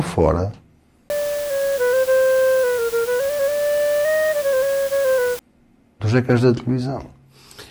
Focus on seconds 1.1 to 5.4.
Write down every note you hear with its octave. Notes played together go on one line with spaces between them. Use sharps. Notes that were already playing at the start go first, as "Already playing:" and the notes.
Already playing: D5
C#5
B4
C5
C5
B4
A#4
A#4
B4
C#5
D5
C#5
D5
D#5
D5
C#5
C5
C#5
C#5
C5
B4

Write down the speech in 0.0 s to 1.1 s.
fora